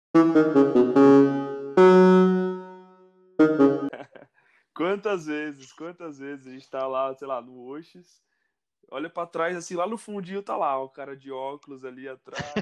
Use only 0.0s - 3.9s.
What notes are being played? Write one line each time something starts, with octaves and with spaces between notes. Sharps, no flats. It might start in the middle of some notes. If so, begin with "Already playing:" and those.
E3
D#3
C#3
B2
C#3
F#3
D#3
C#3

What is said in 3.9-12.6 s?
quantas vezes, quantas vezes a gente tá lá, sei lá, no Oxis olha para trás, assim, lá no fundinho tá lá, o cara de óculos ali atrás,